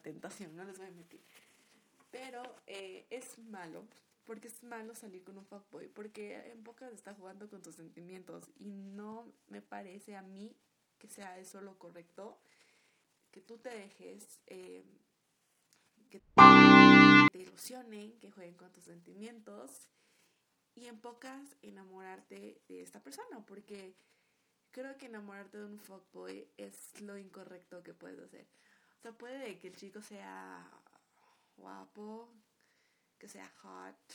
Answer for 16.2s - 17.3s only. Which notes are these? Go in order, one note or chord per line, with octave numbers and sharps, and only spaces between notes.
C2 D4 G5 C6 D6